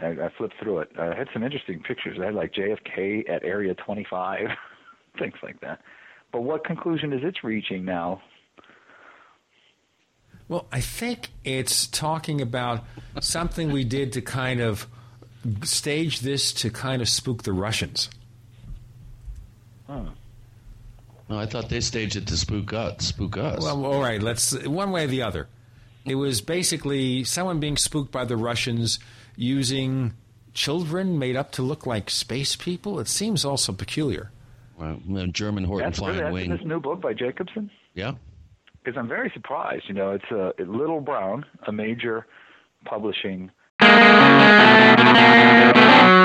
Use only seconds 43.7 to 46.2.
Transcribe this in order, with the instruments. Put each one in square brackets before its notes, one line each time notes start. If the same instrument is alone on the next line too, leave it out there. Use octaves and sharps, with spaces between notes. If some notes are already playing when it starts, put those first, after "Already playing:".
[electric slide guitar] G#3 A#3
G#3
C#3
G#3
B2 A3
B2
B2 A#3
A3
B2 A#3
B2
B2
B2 A3 B3
C4 D4
F#3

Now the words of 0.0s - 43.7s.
I, I flipped through it. Uh, it had some interesting pictures. It had like JFK at Area 25, things like that. But what conclusion is it reaching now? Well, I think it's talking about something we did to kind of stage this to kind of spook the Russians. Hmm. No, I thought they staged it to spook us. Spook us. Well, all right, let's one way or the other. It was basically someone being spooked by the Russians using children made up to look like space people. It seems also peculiar. Well, German Horten That's, Flying that's Wing. this new book by Jacobsen? Yeah. Because I'm very surprised. You know, it's a Little Brown, a major publishing